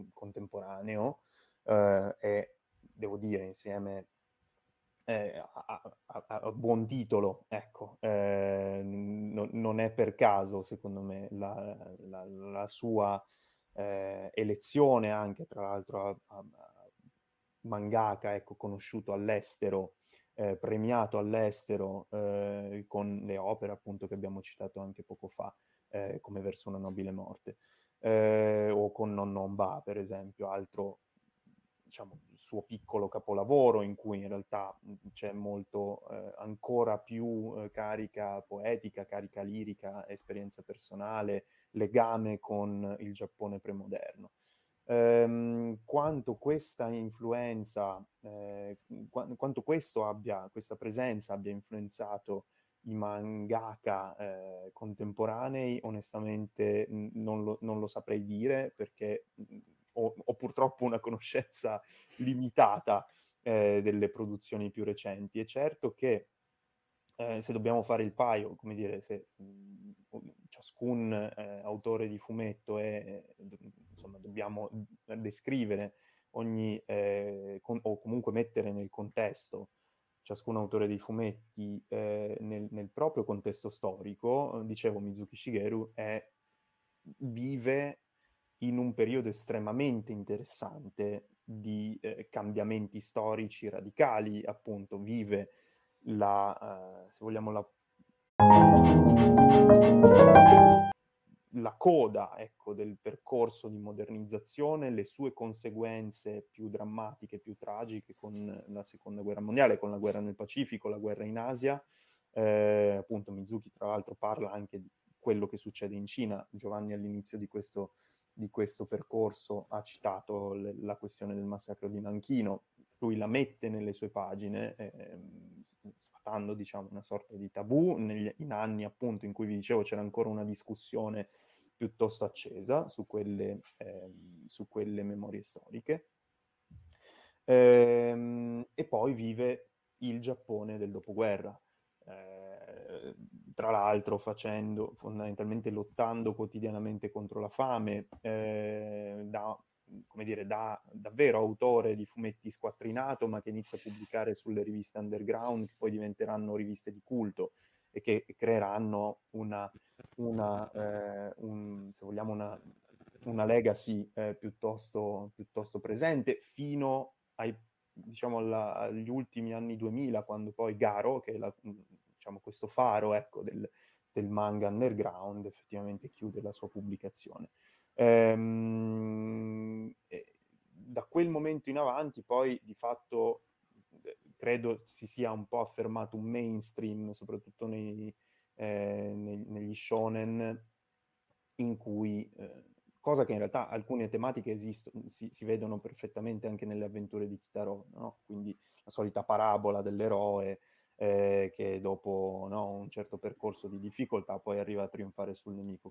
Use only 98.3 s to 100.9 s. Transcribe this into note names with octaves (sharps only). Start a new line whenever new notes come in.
G#2 G#5
A#5
E3
G5
E2
D#3
A#2
G#3
C#3 G5
G#3
A#2 D#5
A#3
G2 A#4
B4
E3 C#5
E5
G2 G5
G#5
G3
G5